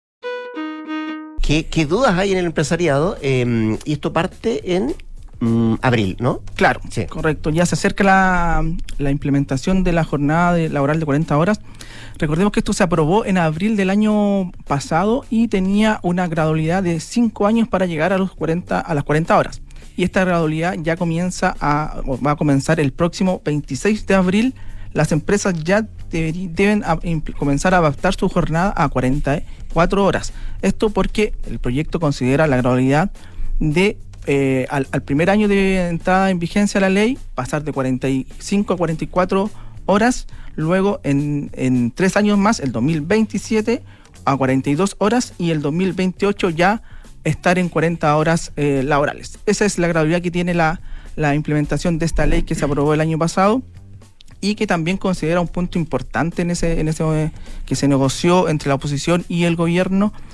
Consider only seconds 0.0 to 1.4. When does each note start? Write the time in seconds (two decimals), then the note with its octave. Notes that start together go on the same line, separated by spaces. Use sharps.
0.23 B4
0.56 D#4
0.87 D#4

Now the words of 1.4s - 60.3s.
¿Qué, dudas hay en el empresariado? Em, y esto parte en Mm, abril, ¿no? Claro, sí. correcto. Ya se acerca la, implementación de la jornada laboral de 40 horas. Recordemos que esto se aprobó en abril del año pasado y tenía una gradualidad de 5 años para llegar a, los 40, a las 40 horas. y esta gradualidad ya comienza a, va a comenzar el próximo 26 de abril. Las empresas ya deben comenzar a adaptar su jornada a 44 horas. Esto porque el proyecto considera la gradualidad de eh, al, primer año de entrada en vigencia la ley, pasar de 45 a 44 horas, luego en, en tres años más, el 2027, a 42 horas y el 2028 ya estar en 40 horas eh, laborales. Esa es la gradualidad que tiene la, la implementación de esta ley que se aprobó el año pasado y que también considera un punto importante en ese, en ese eh, que se negoció entre la oposición y el gobierno,